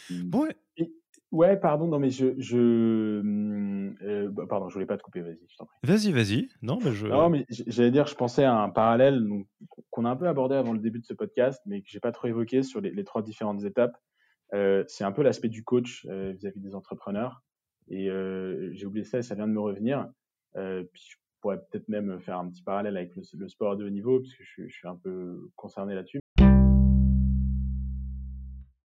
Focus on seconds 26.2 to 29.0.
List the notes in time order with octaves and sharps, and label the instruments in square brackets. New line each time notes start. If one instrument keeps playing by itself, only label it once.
[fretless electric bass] C2 G3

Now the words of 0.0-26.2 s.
Bon, Ouais, pardon, non, mais je. je hum, euh, bah, pardon, je voulais pas te couper, vas-y, je t'en prie. Vas-y, vas-y. Non, mais je. Non, mais j'allais dire, je pensais à un parallèle qu'on a un peu abordé avant le début de ce podcast, mais que j'ai pas trop évoqué sur les, les trois différentes étapes. Euh, c'est un peu l'aspect du coach euh, vis-à-vis des entrepreneurs. Et euh, j'ai oublié ça ça vient de me revenir. Euh, puis je pourrais peut-être même faire un petit parallèle avec le, le sport de haut niveau, puisque je, je suis un peu concerné là-dessus.